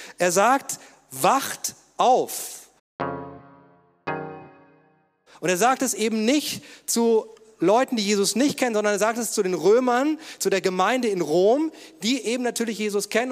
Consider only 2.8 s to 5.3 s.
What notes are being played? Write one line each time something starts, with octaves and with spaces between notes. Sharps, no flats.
F2 C#3
F#2 D#3 G#4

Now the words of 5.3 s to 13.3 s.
Und er sagt es eben nicht zu Leuten, die Jesus nicht kennen, sondern er sagt es zu den Römern, zu der Gemeinde in Rom, die eben natürlich Jesus kennen.